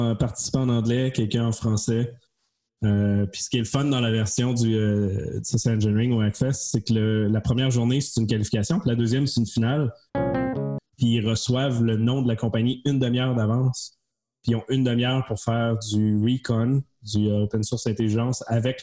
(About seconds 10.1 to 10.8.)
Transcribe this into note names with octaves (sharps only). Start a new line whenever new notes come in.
C2 A#2 F3 C#4
C4
C#3 G#3